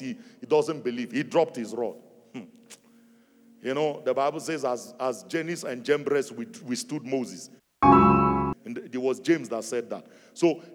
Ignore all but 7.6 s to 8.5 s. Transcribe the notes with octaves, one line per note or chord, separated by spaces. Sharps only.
C#2 C#3 F#3 G#5 C#6
B5 E6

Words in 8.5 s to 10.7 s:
And it was James that said that. So